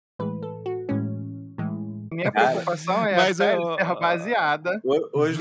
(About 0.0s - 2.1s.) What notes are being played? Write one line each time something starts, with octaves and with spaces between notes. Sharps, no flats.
A2 E3 G#3 B4
A4
F#4
A2 E3 G#3 C#4
A2 E3 G#3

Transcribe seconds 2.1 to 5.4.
minha preocupação é Mas, a eu... ser baseada. Hoje